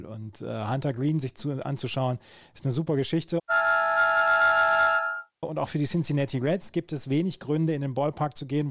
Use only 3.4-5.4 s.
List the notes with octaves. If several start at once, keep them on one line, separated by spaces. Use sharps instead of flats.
E5 G#5 A5 E6 F6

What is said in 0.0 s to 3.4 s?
Und äh, Hunter Green sich zu, anzuschauen, ist eine super Geschichte.